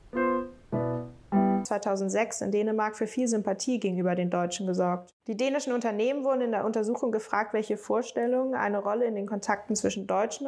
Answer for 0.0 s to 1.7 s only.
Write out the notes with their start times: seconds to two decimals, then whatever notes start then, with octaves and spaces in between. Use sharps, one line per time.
0.13 B3 F4 C5
0.72 B2 B3 E4 B4 D5
1.32 G3 B3 E4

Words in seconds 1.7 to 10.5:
2006 in Dänemark für viel Sympathie gegenüber den Deutschen gesorgt. Die dänischen Unternehmen wurden in der Untersuchung gefragt, welche Vorstellungen eine Rolle in den Kontakten zwischen deutschen